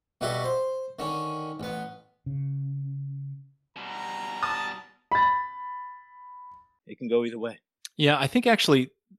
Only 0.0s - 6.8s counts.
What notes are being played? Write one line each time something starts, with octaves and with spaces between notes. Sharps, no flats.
B2 G3 E4 F#4 G4 A4
C5
D3 D#3 C#4
A1 B3
C#3
B2 G3 A#5
A5 D#6
B5 A6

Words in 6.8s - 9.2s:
It can go either way. Yeah, I think actually